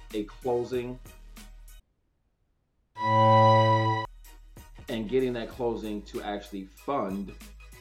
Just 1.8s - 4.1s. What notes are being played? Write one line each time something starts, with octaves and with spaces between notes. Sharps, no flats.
A2 B5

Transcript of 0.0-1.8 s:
a closing